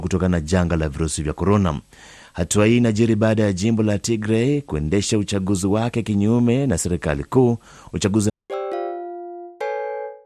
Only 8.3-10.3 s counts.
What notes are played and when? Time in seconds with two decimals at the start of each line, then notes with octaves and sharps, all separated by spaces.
8.50 G4 C5 D5 G5 E6
8.72 F4 F5
9.60 A4 B4 C#5 G#5 G6 C7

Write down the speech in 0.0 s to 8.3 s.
kutokana na janga la virusi vya korona. Hatua hii inajiri baada ya jimbo la Tigray kuendesha uchaguzi wake kinyume na serikali kuu, uchaguzi